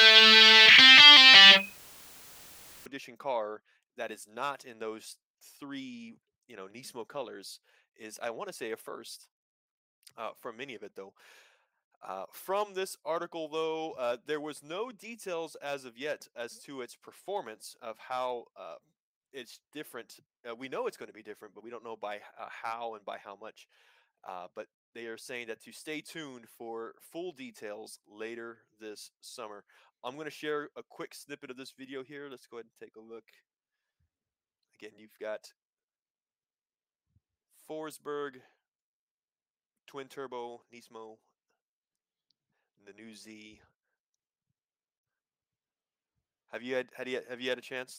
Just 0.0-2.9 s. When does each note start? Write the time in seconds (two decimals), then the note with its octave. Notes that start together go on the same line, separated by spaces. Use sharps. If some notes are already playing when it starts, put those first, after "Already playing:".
Already playing: A3
0.79 C4
0.98 D4
1.16 C4
1.35 G3